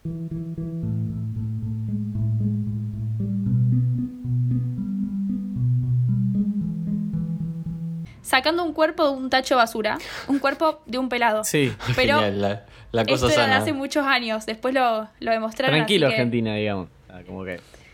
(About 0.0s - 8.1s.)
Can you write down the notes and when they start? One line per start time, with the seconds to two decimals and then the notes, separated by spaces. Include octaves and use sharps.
0.05 E3
0.31 E3
0.58 E3
0.83 A2
1.10 A2
1.36 A2
1.62 A2
1.88 G#3
2.15 A2
2.40 G#3
2.67 A2
2.93 A2
3.20 G3
3.46 B2
3.72 B3
3.98 B3
4.24 B2
4.51 B3
4.78 G3
5.03 G3
5.29 B3
5.56 B2
5.83 B2
6.09 G3
6.35 G#3
6.61 E3
6.87 G#3
7.13 E3
7.40 E3
7.66 E3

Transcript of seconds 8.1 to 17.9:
sacando un cuerpo de un tacho de basura. Un cuerpo de un pelado. Sí. Pero Genial, la, la cosa esto era sana. hace muchos años. Después lo, lo demostraron. Tranquilo, así que- Argentina, digamos. Ah, como que.